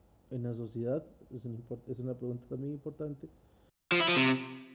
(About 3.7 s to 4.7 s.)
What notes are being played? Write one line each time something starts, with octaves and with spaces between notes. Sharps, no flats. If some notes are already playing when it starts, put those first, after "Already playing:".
F3
E4
F3
C3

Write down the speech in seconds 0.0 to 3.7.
en la sociedad? Es una, es una pregunta también importante